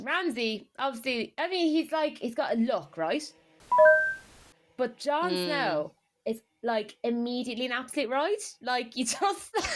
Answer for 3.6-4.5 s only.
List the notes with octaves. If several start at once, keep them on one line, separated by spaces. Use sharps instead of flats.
B5
D#5
G6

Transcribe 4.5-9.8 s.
But Jon Mm. Snow is like immediately an absolute right. Like you just